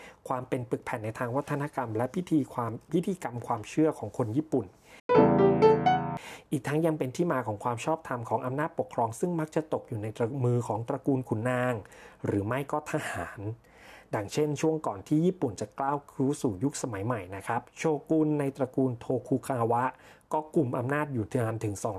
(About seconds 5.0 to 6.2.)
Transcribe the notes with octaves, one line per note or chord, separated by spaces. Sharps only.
B4
E2 C#3 E3 G3 A4
G4
A4
F#5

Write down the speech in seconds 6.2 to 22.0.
อีกทั้งยังเป็นที่มาของความชอบธรรมของอำนาจปกครอง ซึ่งมักจะตกอยู่ในมือของตระกูลขุนนางหรือไม่ก็ทหารดังเช่นช่วงก่อนที่ญี่ปุ่นจะกล้าวครูสู่ยุคสมัยใหม่นะครับ โชกุนในตระกูลโทคุคาวะก็กลุ่มอำนาจอยู่นานถึง